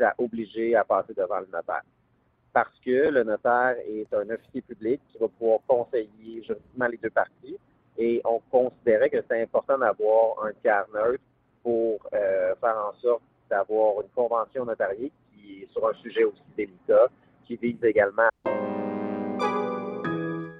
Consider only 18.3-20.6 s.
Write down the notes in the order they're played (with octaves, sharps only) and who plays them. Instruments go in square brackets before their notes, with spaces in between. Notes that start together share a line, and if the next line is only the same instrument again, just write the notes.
[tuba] G#2 [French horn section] B2 G3 B3 [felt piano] C5 C#5 A#5
[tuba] A#1 [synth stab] G#4 B4 D6
[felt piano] E3 D#6 G#6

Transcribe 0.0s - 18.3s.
à obliger à passer devant le notaire. Parce que le notaire est un officier public qui va pouvoir conseiller juridiquement les deux parties. Et on considérait que c'est important d'avoir un tiers neutre pour euh, faire en sorte d'avoir une convention notariée qui est sur un sujet aussi délicat, qui vise également